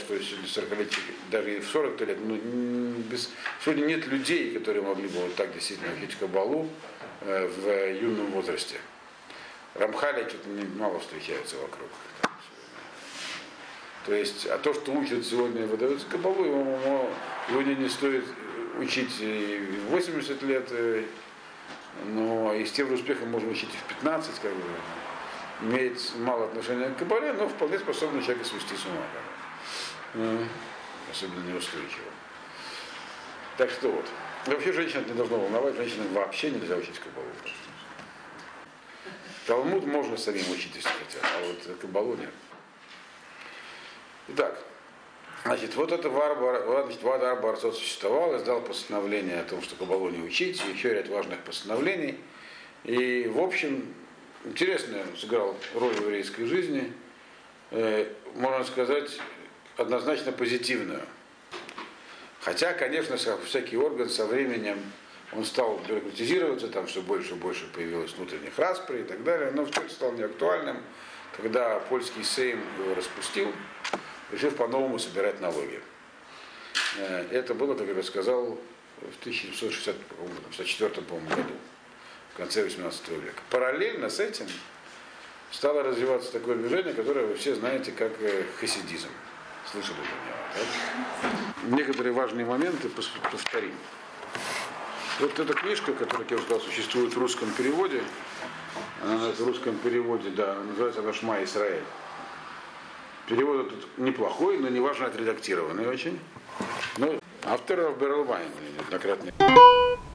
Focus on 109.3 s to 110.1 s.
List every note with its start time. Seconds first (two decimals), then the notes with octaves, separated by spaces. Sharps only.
109.40 G4
109.48 C4
109.56 B4